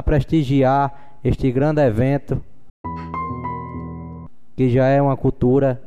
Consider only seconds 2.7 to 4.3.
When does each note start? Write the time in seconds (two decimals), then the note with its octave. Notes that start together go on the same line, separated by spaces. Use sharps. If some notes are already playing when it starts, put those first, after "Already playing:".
2.84 E2 B5
3.14 C6
3.29 B2
3.44 B5
3.74 E2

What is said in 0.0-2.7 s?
prestigiar este grande evento